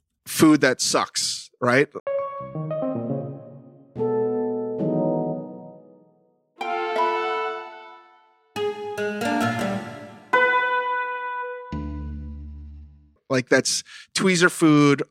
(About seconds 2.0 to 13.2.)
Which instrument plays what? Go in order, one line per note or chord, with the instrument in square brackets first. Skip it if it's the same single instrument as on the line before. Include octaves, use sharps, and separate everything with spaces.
[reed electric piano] C#5
C#6
C2
D#3
D#5
C4
A#2
C#3
[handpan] B2 G#3 B3 A4
D#3 E3 F#3 G#3 B3 D#4
[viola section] F4 F5 [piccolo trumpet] A4 [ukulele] G5
[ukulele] E5 B5 [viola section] F#5
[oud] G#4
G#3
A#3 D4
A#2 F4 E5
D2 G3
[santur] B4
[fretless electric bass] D2